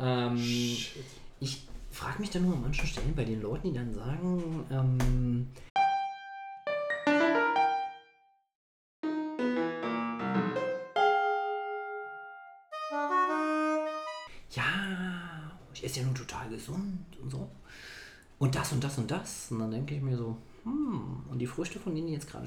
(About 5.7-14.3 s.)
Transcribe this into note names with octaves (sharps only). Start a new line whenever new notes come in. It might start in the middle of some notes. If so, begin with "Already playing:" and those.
G5
D5
A#6
D4
E4
A#4
G5
D#4
B3
E3
A#2
C2
B1
C5
G#4 F5 G5 G7
D#5
D4
F#4
D#4
D#5
B5